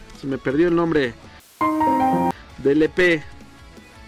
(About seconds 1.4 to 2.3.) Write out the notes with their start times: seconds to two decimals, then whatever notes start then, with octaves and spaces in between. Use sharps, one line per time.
1.61 D#4 C6
1.80 A#5
1.87 C4
2.00 G5
2.13 F3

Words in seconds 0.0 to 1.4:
se me perdió el nombre